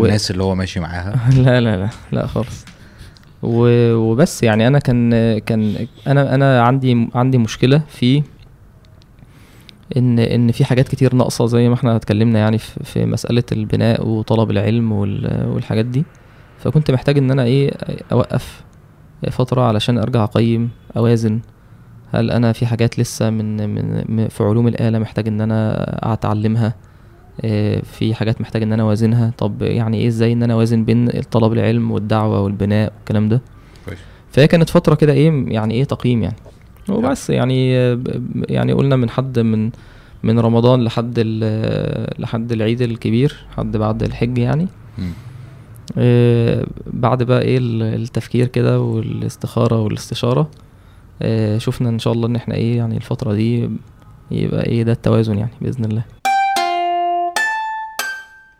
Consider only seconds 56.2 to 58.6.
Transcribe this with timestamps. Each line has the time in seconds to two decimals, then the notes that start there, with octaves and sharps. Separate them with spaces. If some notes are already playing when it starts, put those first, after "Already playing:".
56.25 G5
56.56 F4
57.36 A5
57.99 G6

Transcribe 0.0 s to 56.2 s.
والناس اللي هو ماشي معاها. لا لا لا لا خالص. و- وبس يعني أنا كان كان أنا أنا عندي عندي مشكلة في إن إن في حاجات كتير ناقصة زي ما إحنا اتكلمنا يعني في, في مسألة البناء وطلب العلم وال- والحاجات دي. فكنت محتاج إن أنا إيه أوقف فترة علشان أرجع أقيم أوازن. هل أنا في حاجات لسه من من في علوم الآلة محتاج إن أنا أتعلمها؟ آه، في حاجات محتاج إن أنا أوازنها؟ طب يعني إيه إزاي إن أنا أوازن بين طلب العلم والدعوة والبناء والكلام ده؟ كويس. فهي كانت فترة كده إيه يعني إيه تقييم يعني. وبس يعني يعني قلنا من حد من من رمضان لحد ال- لحد العيد الكبير لحد بعد الحج يعني. آه، بعد بقى إيه ال- التفكير كده والاستخارة والاستشارة. شفنا إن شاء الله إن إحنا إيه يعني الفترة دي يبقى إيه ده التوازن يعني بإذن الله.